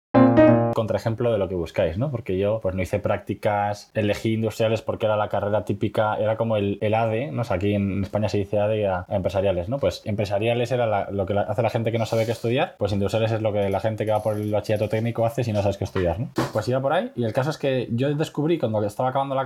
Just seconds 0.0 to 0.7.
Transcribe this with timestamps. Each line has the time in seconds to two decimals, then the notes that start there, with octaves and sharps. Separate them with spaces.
0.14 A#2 C4
0.37 D#4
0.48 A#2